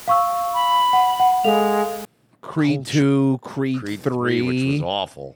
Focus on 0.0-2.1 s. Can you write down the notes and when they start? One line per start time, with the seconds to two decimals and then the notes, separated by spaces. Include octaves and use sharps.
0.08 F5 C#6 E6
0.54 B5
0.93 F#5
1.20 F#5
1.44 G#3 A4 F5 F7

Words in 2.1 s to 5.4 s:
Creed culture. two, Creed, Creed three, 3, which was awful.